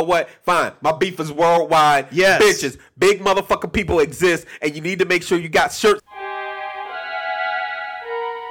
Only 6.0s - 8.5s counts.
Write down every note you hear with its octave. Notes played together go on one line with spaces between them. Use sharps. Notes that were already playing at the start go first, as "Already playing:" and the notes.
G4 D#5 G#5 C6
E5 F#5 G#5 F6 B6
A#4 F#5 B5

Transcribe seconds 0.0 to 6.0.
what? Fine. My beef is worldwide. Yes. Bitches, big motherfucking people exist, and you need to make sure you got shirt